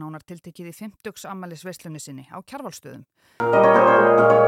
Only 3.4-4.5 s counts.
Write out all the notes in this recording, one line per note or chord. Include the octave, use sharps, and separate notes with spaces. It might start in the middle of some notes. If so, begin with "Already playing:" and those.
Already playing: A#2 A#4 F5
G3 D#5
C#5
A#2 C5
C#5
G#3
A#2 F5
C#5